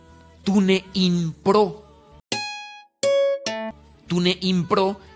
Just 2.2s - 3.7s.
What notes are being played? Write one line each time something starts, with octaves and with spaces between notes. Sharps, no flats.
G#5
C#5
A3